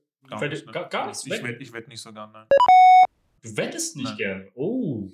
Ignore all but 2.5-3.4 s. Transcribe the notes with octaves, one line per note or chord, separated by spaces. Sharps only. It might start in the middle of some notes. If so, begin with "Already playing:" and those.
C#5
B5
F#5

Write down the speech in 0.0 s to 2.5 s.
gar Wette- nicht. ne? gar- gar nichts? Ich Wette- wette ich wett nicht so gern, nein.